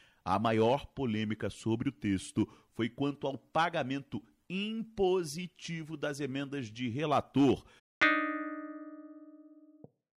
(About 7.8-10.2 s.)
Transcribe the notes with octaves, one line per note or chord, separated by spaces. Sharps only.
D4 D#4